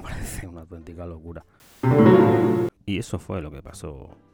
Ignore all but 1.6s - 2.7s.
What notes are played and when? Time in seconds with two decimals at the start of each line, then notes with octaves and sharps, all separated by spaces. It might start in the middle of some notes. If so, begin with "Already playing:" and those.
1.83 C3
1.91 D3
1.98 A2
2.06 F#3
2.13 F3